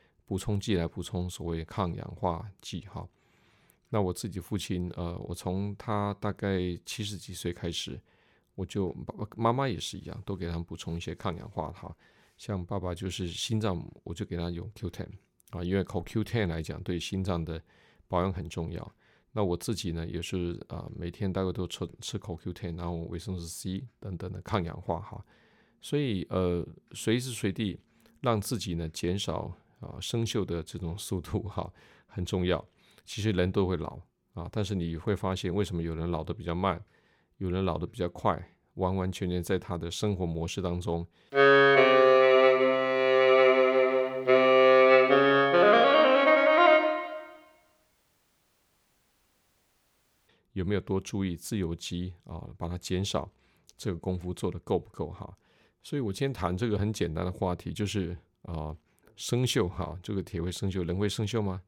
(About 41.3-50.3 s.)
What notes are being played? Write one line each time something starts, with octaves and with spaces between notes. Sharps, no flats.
C#3
C3
C3
C3
C#3
F3
G#3
A#3
C#4
D#4
C4
C#4
D#4
C#4
D#4
F4
D#4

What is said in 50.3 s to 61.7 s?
有没有多注意自由基啊，把它减少，这个功夫做的够不够哈？所以，我今天谈这个很简单的话题，就是啊，生锈哈，这个铁会生锈，人会生锈吗？